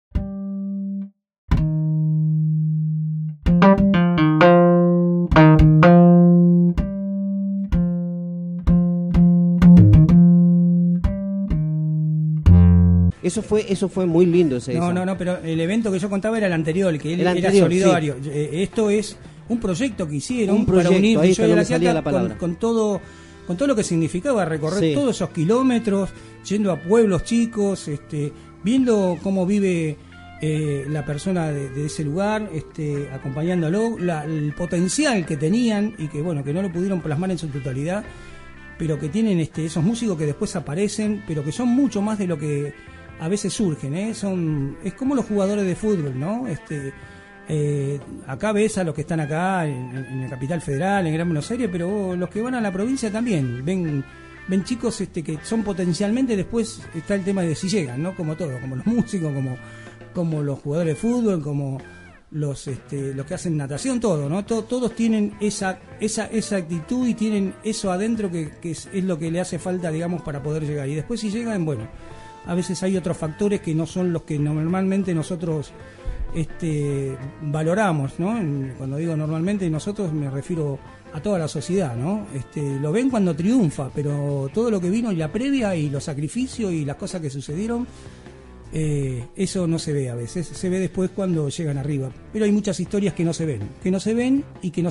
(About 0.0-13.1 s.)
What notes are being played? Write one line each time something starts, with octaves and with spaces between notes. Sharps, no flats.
G3
C#3
D#3
F3
G3
G3
F3
D#3
F3
C#3
D#3
D#3
F3
G3
F3
F3
F3
F3
G#2
D#3
F3
G3
D#3
F2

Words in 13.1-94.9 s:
Eso fue eso fue muy lindo ese No, esa. no, no, pero el evento que yo contaba era el anterior, el que él El era anterior, solidario. Eh, Esto es un proyecto que hicieron Un para proyecto, unir ahí está, a la Quiaca la con, con todo con todo lo que significaba recorrer Sí. todos esos kilómetros, yendo a pueblos chicos, este, viendo cómo vive eh, la persona de, ese lugar, este, acompañándolo, la- el potencial que tenían y que bueno que no lo pudieron plasmar en su totalidad, pero que tienen este, esos músicos que después aparecen, pero que son mucho más de lo que a veces surgen, ¿eh? Son, es como los jugadores de fútbol, ¿no? Este, eh, acá ves a los que están acá en, en la capital federal, en Gran Buenos Aires, pero los que van a la provincia también ven ven chicos este que son potencialmente después está el tema de si llegan, ¿no? Como todo, como los músicos, como como los jugadores de fútbol, como los este, los que hacen natación, todo, ¿no? To- todos tienen esa esa esa actitud y tienen eso adentro que, que es, es lo que le hace falta, digamos, para poder llegar. Y después si llegan, bueno, a veces hay otros factores que no son los que normalmente nosotros este, valoramos, ¿no? Cuando digo normalmente nosotros me refiero a toda la sociedad, ¿no? Este, lo ven cuando triunfa, pero todo lo que vino y la previa y los sacrificios y las cosas que sucedieron, eh, eso no se ve a veces, se ve después cuando llegan arriba. Pero hay muchas historias que no se ven, que no se ven y que no